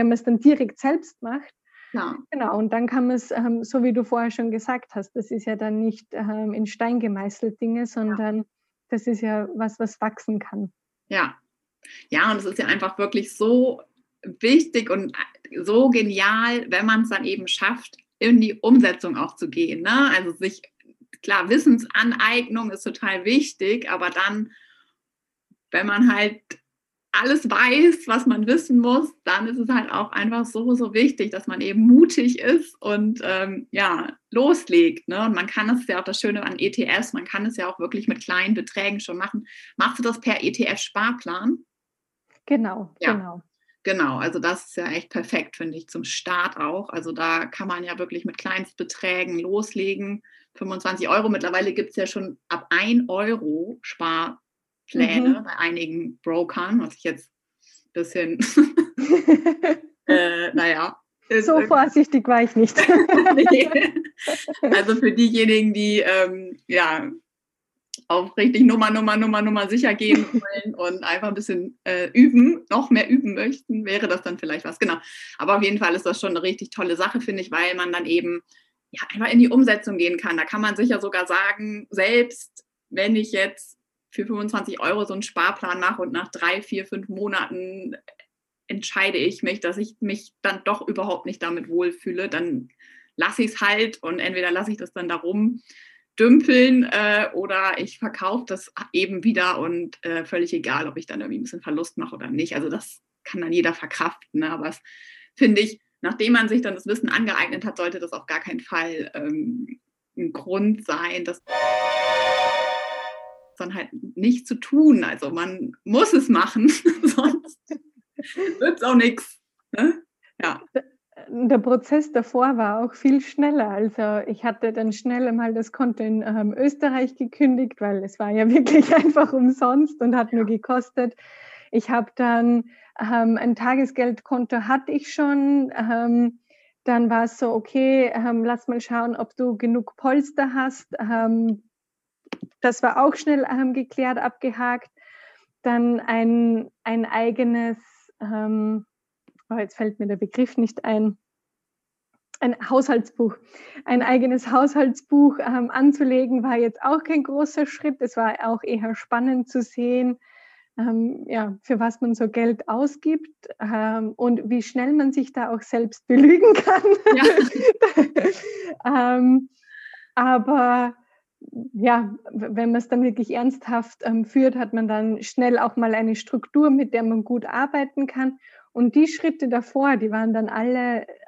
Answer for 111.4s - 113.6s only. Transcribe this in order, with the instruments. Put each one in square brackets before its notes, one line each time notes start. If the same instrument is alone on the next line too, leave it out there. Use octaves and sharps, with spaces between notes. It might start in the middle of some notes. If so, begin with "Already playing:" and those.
[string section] C5 D5 D#5 F#5 A#5 A6